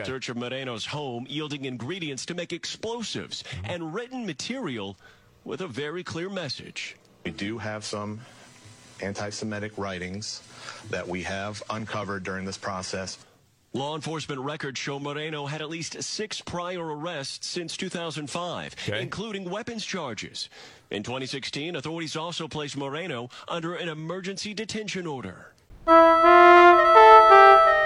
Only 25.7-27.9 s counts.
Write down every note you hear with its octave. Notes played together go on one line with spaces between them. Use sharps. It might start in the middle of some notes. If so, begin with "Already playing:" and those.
E4 E5
F4
E5
F5
E5
D#5
E5
A4
G4
D#5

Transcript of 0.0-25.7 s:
Search of Moreno's home yielding ingredients to make explosives and written material with a very clear message. We do have some anti Semitic writings that we have uncovered during this process. Law enforcement records show Moreno had at least six prior arrests since 2005, Okay. including weapons charges. In 2016, authorities also placed Moreno under an emergency detention order.